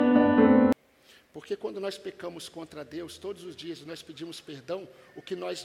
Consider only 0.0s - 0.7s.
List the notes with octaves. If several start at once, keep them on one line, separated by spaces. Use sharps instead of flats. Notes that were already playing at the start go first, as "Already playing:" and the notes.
Already playing: B3 D4
B3 D4
A3 C4